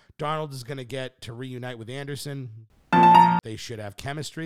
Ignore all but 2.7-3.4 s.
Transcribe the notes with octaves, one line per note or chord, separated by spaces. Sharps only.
A#2 F3 A5
A5
A#5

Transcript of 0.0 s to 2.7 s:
Darnold is going to get to reunite with Anderson.